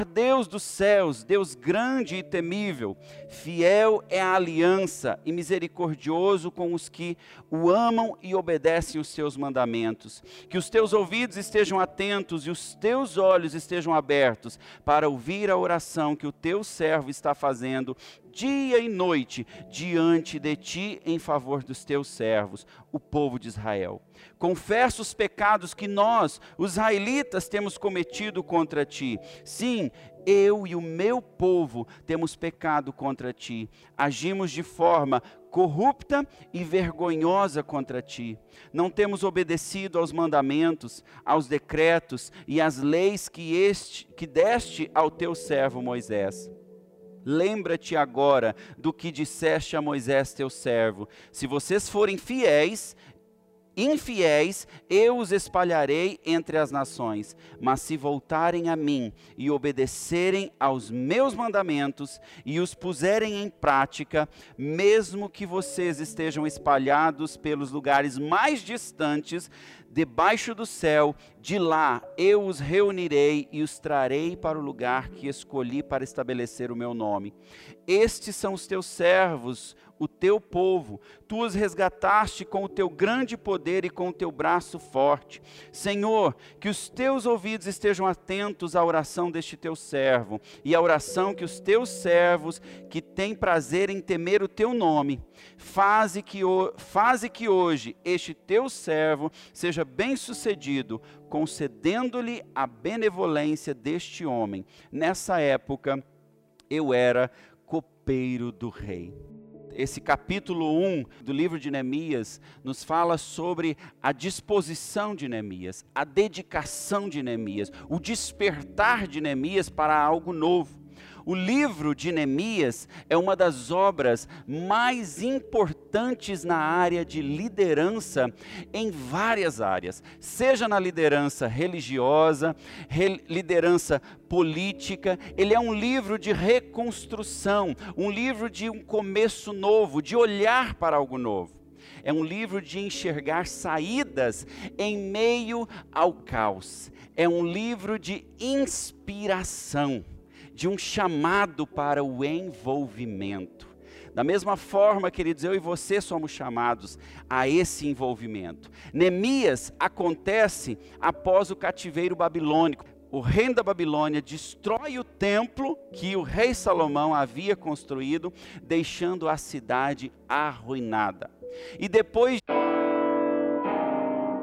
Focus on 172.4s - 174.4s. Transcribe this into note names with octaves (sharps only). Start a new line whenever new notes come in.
D3 B3 E4
G2 C3 D#3 G#3